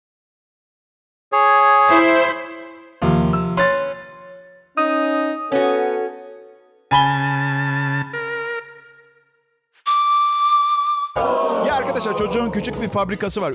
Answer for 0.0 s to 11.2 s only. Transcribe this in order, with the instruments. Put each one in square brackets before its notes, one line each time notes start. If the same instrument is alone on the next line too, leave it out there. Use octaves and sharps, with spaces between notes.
[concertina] G#4 C#5
[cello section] E4 C5
[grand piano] D#2 [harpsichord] C3 F3
[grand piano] E6
[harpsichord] C#4 B4 C#5 [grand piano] C6 A6
[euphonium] C#4 [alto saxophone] D#4 [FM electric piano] D#6
[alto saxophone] B3 [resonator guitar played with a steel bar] C#4 F#4 [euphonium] A4
[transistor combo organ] C#3 A5 [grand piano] G#5 B5 G7
[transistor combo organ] A#4
[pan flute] D6